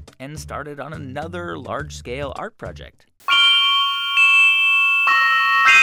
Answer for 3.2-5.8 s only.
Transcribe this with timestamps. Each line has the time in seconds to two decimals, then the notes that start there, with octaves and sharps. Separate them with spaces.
3.28 C#6 F6 D7 F7 G7
4.17 E7
5.07 C#6 E6 A#6
5.65 E6 G6 C7 D#7 F7